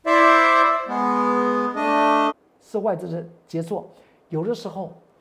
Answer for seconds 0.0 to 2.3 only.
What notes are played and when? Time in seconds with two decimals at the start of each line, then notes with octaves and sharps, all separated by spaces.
0.06 E4 C5 D5 E5
0.88 G#3 B3
1.76 A3 D4 D#5